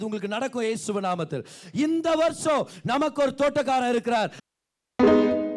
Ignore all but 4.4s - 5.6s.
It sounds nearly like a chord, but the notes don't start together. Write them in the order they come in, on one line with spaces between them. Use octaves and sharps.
B3 G#3 D#4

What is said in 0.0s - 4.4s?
அது உங்களுக்கு நடக்கும். இயேசுவ நாமத்தில். இந்த வருஷம் நமக்கு ஒரு தோட்டக்காரர் இருக்கிறார்.